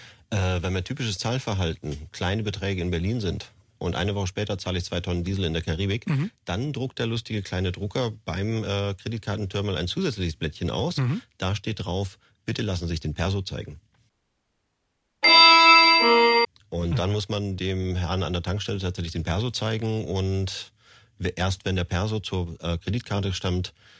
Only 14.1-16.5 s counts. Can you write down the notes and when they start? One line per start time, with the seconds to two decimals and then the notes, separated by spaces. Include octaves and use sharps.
15.24 E4 E6 C7
16.01 A#3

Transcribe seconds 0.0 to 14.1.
Äh, wenn mein typisches Zahlverhalten kleine Beträge in Berlin sind und eine Woche später zahle ich zwei Tonnen Diesel in der Karibik, mhm. dann druckt der lustige kleine Drucker beim äh, Kreditkartenterminal ein zusätzliches Blättchen aus. Mhm. Da steht drauf, bitte lassen Sie sich den Perso zeigen.